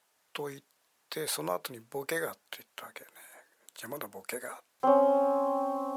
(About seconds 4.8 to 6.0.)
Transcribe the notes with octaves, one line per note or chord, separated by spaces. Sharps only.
C4 C#4